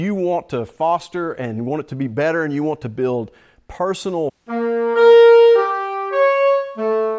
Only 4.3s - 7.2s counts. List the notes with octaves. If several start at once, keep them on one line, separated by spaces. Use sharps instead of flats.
A#3
A#4
G4
C#5
A3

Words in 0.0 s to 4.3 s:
you want to foster and want it to be better and you want to build personal